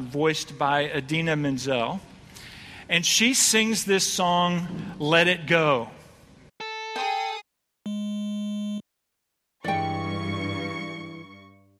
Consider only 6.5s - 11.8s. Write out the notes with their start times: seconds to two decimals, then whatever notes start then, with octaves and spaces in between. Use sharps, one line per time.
6.61 A4
6.96 G#4 G5 D#6
7.86 G#3
9.64 G2 E3 G#3 D5 G5 C#6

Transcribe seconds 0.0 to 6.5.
voiced by Idina Menzel. And she sings this song, Let It Go.